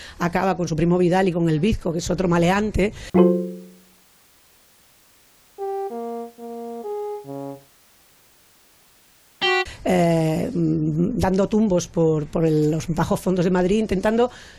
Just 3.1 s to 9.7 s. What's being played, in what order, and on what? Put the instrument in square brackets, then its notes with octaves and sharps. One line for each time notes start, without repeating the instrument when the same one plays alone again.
[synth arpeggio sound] F#3 F4 F#4 A4 C5
[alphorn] G4
A#3
A#3
G#4
C#3
[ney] F#4 [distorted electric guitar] G4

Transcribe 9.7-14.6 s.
eh, mm, dando tumbos por, por los bajos fondos de Madrid, intentando